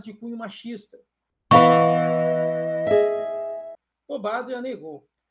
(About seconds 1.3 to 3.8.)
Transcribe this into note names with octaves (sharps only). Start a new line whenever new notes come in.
E3 B3 B4 D#5 F5 C#6
G#4 E5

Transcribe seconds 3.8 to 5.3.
Bobada negou.